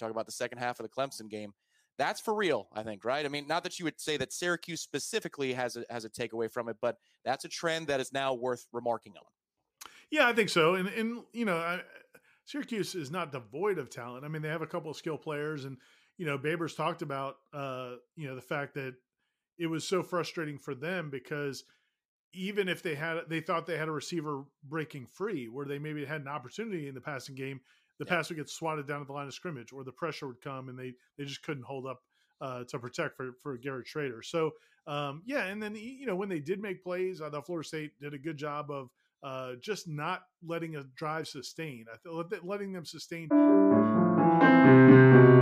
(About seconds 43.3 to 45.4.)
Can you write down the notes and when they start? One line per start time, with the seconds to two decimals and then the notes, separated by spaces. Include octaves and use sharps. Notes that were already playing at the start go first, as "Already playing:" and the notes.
Already playing: D4 E4
43.48 G3
43.71 A2
43.94 F3
44.18 E3
44.41 C4
44.64 C3
44.88 C3
45.11 B2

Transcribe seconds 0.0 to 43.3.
talk about the second half of the Clemson game, that's for real, I think, right? I mean, not that you would say that Syracuse specifically has a, has a takeaway from it, but that's a trend that is now worth remarking on. Yeah, I think so. And and you know, I, Syracuse is not devoid of talent. I mean, they have a couple of skill players, and you know, Babers talked about uh, you know the fact that it was so frustrating for them because even if they had they thought they had a receiver breaking free where they maybe had an opportunity in the passing game the yeah. pass would get swatted down at the line of scrimmage or the pressure would come and they they just couldn't hold up uh, to protect for for Garrett Shrader. So um, yeah, and then you know when they did make plays, I thought Florida State did a good job of uh, just not letting a drive sustain. I thought letting them sustain